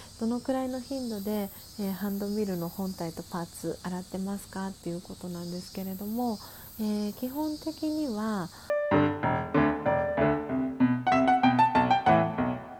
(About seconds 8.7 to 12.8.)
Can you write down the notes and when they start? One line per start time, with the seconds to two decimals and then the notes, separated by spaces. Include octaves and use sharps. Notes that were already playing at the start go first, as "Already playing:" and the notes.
Already playing: D5
8.91 G2 D3
9.23 E1
9.54 D2 D3
9.86 E1 D5
10.17 D2 D3
10.49 C2
10.80 B2
11.07 F#5
11.12 C2 E5
11.28 F#5
11.43 B2 G5
11.59 A5
11.75 B1 A5
11.91 G5
12.06 A2 E3 F#5
12.38 B1